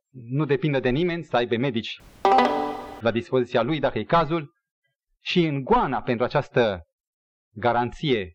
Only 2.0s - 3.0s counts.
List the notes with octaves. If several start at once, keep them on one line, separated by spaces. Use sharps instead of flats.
G3
C4
B3
D3